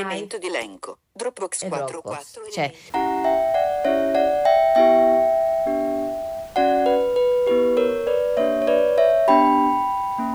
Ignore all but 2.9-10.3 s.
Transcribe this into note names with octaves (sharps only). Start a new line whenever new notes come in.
C#4 E4 G4 F#5 A#5
E5 G5
D5 F#5
C#4 E4 G4 C#5 E5
D5 F#5
E5 G5
B3 E4 G4 E5 G5
B3 D4 G4
C#4 F#4 D5 F#5
B4
B4
B3 E4 G4 B4
A#4 C#5
B4 D5
A#3 D4 G4 C#5 E5
C#5
B4 D5
C#5 E5
B3 D4 G4 G5 B5
A#3 C#4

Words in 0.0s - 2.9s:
elemento di elenco. Dropbox 4, Dropbox. 4 c'è,